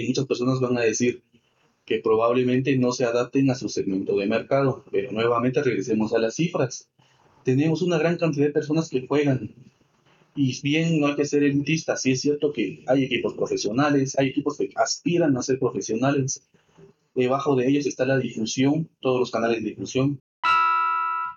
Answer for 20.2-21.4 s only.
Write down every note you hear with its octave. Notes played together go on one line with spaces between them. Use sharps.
B5 E6 F6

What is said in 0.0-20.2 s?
y muchas personas van a decir, que probablemente no se adapten a su segmento de mercado. Pero nuevamente regresemos a las cifras. Tenemos una gran cantidad de personas que juegan. Y bien, no hay que ser elitista. Sí es cierto que hay equipos profesionales, hay equipos que aspiran a ser profesionales. Debajo de ellos está la difusión, todos los canales de difusión,